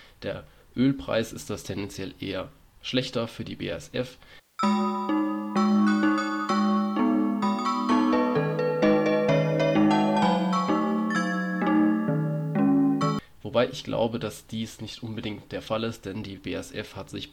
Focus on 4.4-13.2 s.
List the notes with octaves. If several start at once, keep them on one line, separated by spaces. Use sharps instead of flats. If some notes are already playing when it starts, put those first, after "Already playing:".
E6
G#3 B5 D#6
D#4
G#3 C#6 E6
D#6 F#6
D#4
D#6 F#6
G#3 C#6 E6
B3 D#4
G#3 B5 D#6
D#6
C#6 E6
B3 D#4 A5 C#6
B4 D#5
D#3 A4
B4
G#3 D#4 B4 D#5
B4 D#5
D#3 C#5 E5
C#5 E5
G#3 D#4
F#5 A5
A5
F#3 G#5 B5
C#6 E6
A3 D#4
A6
F#3 E6 G#6
A3
D#4
D#3
G#3 C#4
D#3 C#6 E6